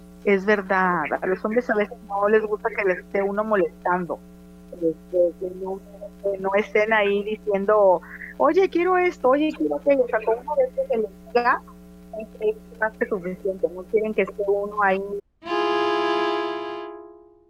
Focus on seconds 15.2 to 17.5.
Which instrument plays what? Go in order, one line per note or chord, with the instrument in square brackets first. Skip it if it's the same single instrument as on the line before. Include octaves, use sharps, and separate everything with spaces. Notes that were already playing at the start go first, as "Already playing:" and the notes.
[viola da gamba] E4 F4 G#4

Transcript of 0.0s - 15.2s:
es verdad, a los hombres a veces no les gusta que les esté uno molestando, este, que, no, que no estén ahí diciendo, oye, quiero esto, oye, quiero aquello, o sea, con una vez que les diga, es más que suficiente, no quieren que esté uno ahí